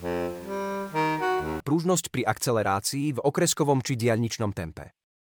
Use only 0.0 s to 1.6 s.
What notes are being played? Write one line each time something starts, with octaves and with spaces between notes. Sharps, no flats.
F2
G3
D#3
F#4
D#2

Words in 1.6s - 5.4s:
pružnosť pri akcelerácii v okreskovom či diaľničnom tempe.